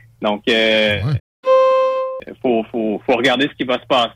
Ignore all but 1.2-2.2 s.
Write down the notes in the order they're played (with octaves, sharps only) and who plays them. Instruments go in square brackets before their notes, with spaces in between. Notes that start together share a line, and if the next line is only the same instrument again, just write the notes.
[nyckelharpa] C5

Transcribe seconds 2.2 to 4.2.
faut, faut, faut, regarder ce qui va se passer.